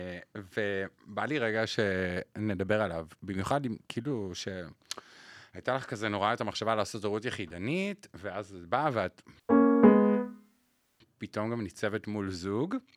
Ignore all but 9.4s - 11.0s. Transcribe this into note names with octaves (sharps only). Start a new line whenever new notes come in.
A#3 C#4
G#3 B3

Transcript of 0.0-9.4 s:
ובא לי רגע שנדבר עליו, במיוחד אם כאילו ש... הייתה לך כזה נורא את המחשבה לעשות הורות יחידנית, ואז את באה ואת